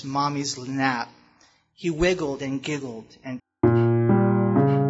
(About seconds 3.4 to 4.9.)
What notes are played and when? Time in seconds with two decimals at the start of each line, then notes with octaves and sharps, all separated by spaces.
3.63 A#2
4.09 G3
4.56 C#3